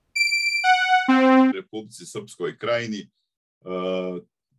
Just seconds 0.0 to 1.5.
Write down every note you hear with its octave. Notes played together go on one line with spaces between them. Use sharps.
D7
F#5
C4